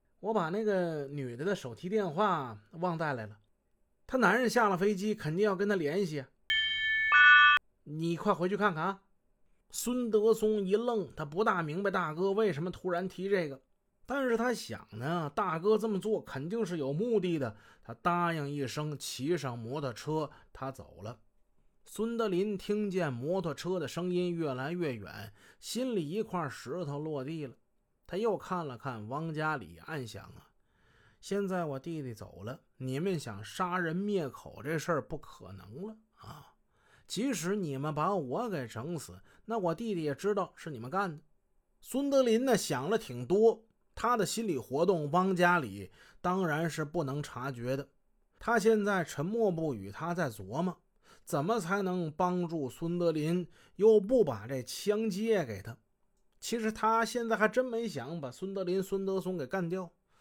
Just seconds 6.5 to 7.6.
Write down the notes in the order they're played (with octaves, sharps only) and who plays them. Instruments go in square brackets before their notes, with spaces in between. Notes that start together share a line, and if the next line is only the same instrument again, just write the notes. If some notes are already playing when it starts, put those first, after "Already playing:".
Already playing: [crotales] A6 C#7 G7
D6 F#6 A6